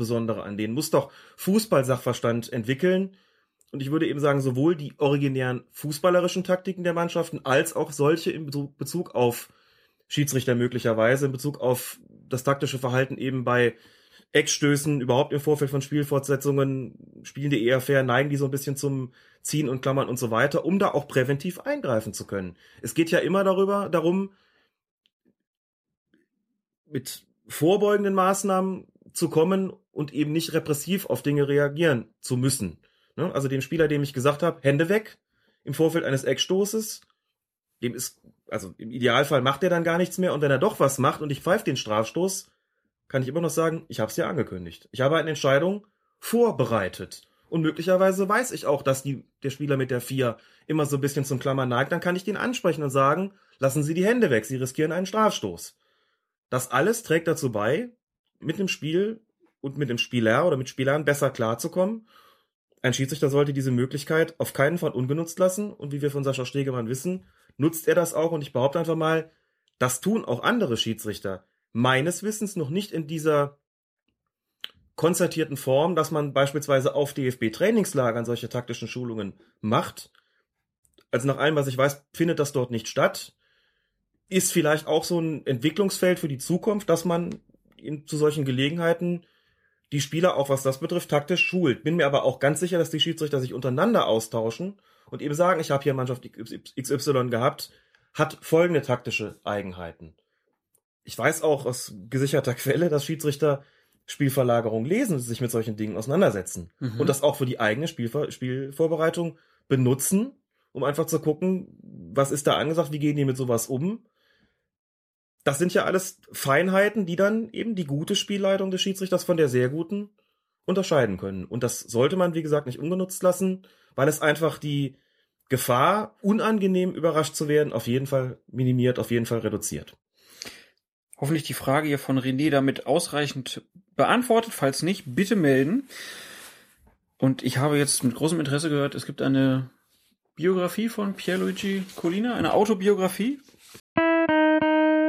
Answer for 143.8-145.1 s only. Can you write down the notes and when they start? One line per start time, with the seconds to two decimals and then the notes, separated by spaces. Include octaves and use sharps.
143.97 E4
144.29 D#4
144.62 D#4